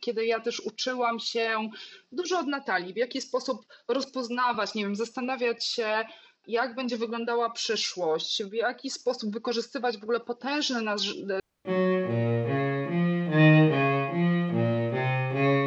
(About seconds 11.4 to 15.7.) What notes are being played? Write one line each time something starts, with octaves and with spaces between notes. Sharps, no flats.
F#3
A#2
C#3
F3
D#3
C#3
F3
A#2
C3
C#3